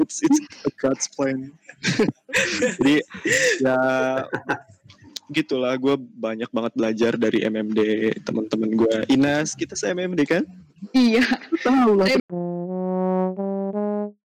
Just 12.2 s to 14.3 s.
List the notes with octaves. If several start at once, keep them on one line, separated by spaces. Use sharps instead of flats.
F3
F#3
G3
G#3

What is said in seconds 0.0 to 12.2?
it's it's a God's plan. Jadi ya gitulah gue banyak banget belajar dari MMD teman-teman gue Inas kita se MMD kan Iya. tahu lah Eh,